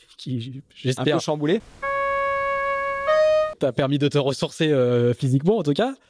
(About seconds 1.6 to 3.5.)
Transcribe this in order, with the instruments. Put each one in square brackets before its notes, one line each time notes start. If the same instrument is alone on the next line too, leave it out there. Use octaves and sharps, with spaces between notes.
[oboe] C#5
[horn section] D#5